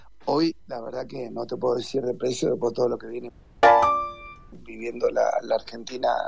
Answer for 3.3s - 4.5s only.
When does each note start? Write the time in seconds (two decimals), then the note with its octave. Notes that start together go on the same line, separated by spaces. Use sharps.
3.63 F4 A#4 D5 G#5 A5 B5
3.82 D6